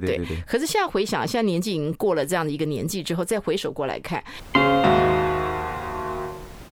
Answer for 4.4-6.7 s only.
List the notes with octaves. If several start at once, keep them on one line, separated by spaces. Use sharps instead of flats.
C#3 C5 F5 C6
D#2 G#2 F#4 E5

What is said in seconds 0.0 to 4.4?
对，可是现在回想，现在年纪已经过了这样的一个年纪之后，再回首过来看，